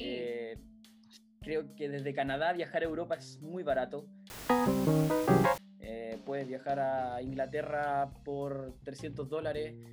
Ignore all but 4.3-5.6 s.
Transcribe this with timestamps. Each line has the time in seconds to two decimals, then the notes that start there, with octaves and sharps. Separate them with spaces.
4.49 B3 G#5 A#5 B5 D#6 G#6
4.66 C#2 G3 C4
4.87 D#3 C#4
5.10 D#4 B4
5.28 C2 E3 F#3 C#4 G4 G#4
5.44 C5 C#5 F5 G#5 A#5 B5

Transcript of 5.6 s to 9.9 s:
Eh, puedes viajar a Inglaterra por 300 dólares,